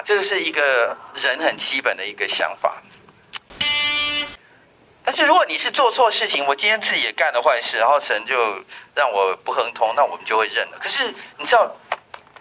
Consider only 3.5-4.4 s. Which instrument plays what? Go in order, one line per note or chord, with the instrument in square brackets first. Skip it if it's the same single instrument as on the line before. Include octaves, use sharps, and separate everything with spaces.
[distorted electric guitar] D4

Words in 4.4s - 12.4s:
但是如果你是做错事情，我今天自己也干了坏事，然后神就让我不亨通，那我们就会认了。可是你知道？